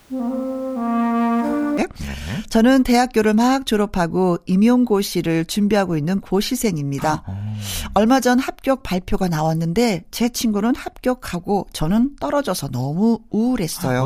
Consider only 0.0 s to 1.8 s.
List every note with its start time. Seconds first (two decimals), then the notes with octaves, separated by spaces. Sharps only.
0.10 C4
0.20 A#3
0.28 C4
0.76 A#3
1.43 D4